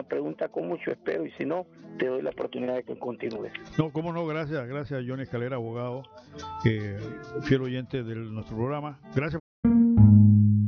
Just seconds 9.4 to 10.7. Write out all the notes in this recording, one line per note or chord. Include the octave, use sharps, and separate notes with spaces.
A#3
G#2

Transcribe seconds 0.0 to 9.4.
pregunta, con mucho espero, y si no, te doy la oportunidad de que continúes. No, cómo no, gracias, gracias Johnny Escalera, abogado, eh, fiel oyente de nuestro programa. Gracias